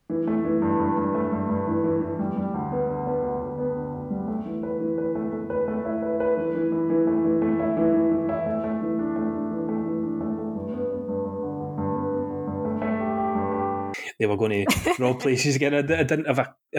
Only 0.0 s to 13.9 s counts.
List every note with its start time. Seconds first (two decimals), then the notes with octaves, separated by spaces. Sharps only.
0.10 E3
0.27 A3
0.45 E3
0.62 G2
0.80 G2
0.97 G2
1.15 A3
1.32 G2
1.49 G2
1.67 E3
1.84 E3
2.01 E3
2.19 G3
2.36 G3
2.54 D2
2.71 B3
2.89 D3
3.06 B3
3.23 D2
3.41 D2
3.58 B3
3.76 D3
3.93 D2
4.11 G3
4.28 A3
4.46 E3
4.63 B4
4.80 E3
4.98 B4
5.15 A3
5.33 A3
5.50 B4
5.68 A3
5.85 E4
6.02 B4
6.20 B4
6.37 E3
6.55 E3
6.72 E3
6.90 E3
7.07 A3
7.24 E3
7.42 A3
7.60 E4
7.77 E3
7.94 E3
8.11 E3
8.29 E4
8.46 A3
8.64 A3
8.82 E3
8.99 D4
9.16 A3
9.33 D4
9.51 E3
9.69 A3
9.86 E3
10.03 D4
10.21 A3
10.38 A3
10.55 G2
10.73 B3
10.91 B3
11.08 G2
11.25 G2
11.43 D3
11.60 D3
11.78 G2
11.95 B3
12.13 B3
12.30 D3
12.47 G2
12.65 A3
12.82 A3
13.00 G4
13.17 G4
13.35 G2
13.52 G4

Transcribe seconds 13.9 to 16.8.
They were going to rob places again. I, I didn't have a.